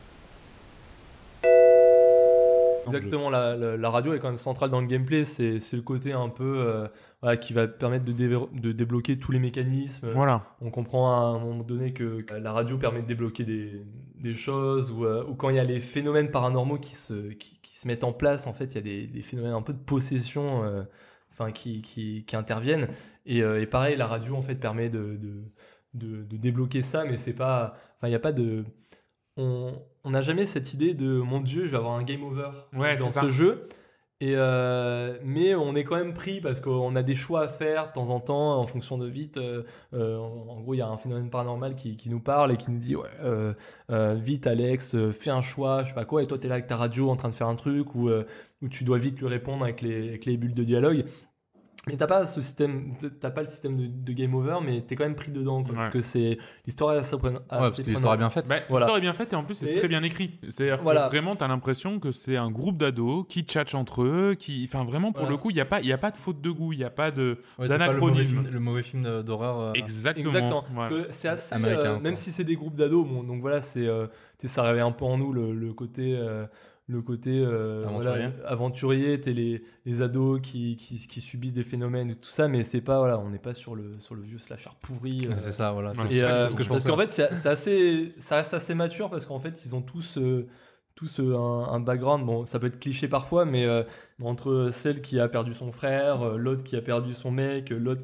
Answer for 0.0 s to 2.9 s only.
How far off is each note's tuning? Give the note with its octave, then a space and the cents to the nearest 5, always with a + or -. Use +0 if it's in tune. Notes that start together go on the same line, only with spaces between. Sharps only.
F#4 +0 B4 +0 E5 +0